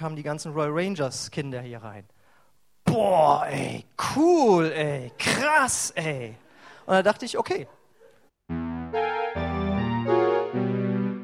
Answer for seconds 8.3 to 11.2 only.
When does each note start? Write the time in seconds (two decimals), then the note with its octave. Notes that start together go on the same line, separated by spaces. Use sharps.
8.49 E2
8.92 A4 A#4 F5 G5 G#5
9.35 E2 G3 D6 A6
9.76 A#2 A#5
10.05 F4 F#4 G#4 A#4 C#5
10.53 B2 G3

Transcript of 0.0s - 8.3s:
kamen die ganzen Royal Rangers Kinder hier rein. Boah, ey, cool, ey, krass, ey. Und da dachte ich, okay,